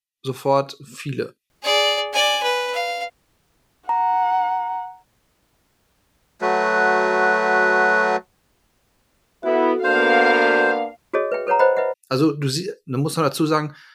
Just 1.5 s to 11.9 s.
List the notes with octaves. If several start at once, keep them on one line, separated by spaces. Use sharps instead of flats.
G#4 D5
D5 G#5
B4
F5
F#5 A#5
F#3 A3 F#4 B4
B3 E4 F#4 A4
A#3 B3 D4 C5 F5
F#4 G#4 A4 C#5 D#5
B4 E5 G5
A4 B4 C#5 F#5 A#5
B4 C5 D#5 F#5 G5 B5
B4 D#5 E5 F#5